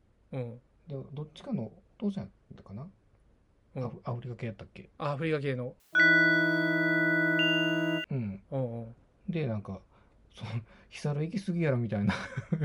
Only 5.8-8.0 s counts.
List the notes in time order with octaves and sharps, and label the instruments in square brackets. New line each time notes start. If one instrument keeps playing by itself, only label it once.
[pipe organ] E3 D#4 E4 [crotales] F#6 B6
[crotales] F7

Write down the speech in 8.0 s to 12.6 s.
うん。うんうん。で、なんか、その、ヒサロ行き過ぎやろみたいな、